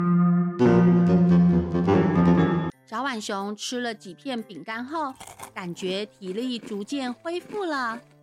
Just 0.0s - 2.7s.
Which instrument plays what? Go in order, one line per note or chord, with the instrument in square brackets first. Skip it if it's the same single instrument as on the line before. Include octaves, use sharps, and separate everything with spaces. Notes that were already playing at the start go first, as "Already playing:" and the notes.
Already playing: [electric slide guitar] F3
[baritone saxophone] B2
[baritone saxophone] A#2 [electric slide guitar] F3
[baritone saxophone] F#2
F2
E2
F2
G2
[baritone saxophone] F#2 [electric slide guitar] E3
[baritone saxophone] F2 [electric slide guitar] F3
[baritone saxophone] F2
[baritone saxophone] F#2 [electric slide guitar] E3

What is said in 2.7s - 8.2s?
小浣熊吃了几片饼干后，感觉体力逐渐恢复了。